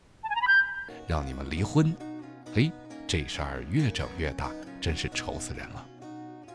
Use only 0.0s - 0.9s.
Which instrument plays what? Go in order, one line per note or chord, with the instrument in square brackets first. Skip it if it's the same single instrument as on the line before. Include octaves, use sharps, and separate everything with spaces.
[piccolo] A5
G#5
A#5
B5
G6